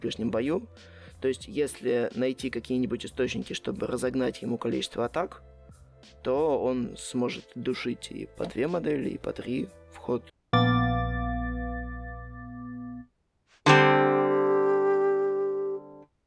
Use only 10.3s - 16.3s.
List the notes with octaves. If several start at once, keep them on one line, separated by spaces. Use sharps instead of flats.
A#1 B3 F5 D6 A6
D3 G3 C4 G4